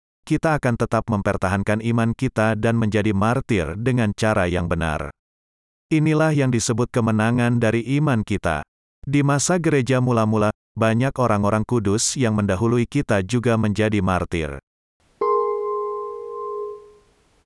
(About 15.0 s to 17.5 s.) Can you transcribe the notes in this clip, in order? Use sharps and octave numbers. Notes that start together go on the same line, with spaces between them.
G#4 A#4 C6